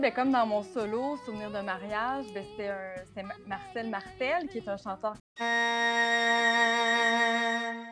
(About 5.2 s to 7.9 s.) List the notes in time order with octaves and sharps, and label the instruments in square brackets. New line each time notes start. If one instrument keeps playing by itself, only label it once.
[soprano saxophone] A#3 [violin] A#6